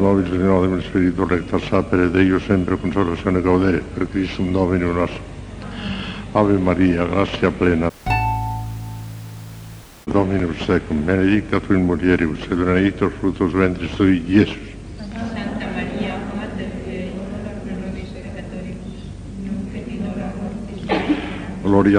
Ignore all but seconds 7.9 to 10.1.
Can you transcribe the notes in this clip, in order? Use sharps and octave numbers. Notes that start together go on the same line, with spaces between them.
A1 F#5 A5